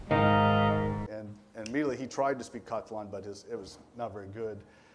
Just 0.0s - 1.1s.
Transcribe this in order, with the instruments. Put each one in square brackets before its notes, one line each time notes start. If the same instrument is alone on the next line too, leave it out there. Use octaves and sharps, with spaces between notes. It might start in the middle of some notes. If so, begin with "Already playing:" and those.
[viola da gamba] G#2 [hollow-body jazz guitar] D#3 [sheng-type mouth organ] D#5 F5 A#5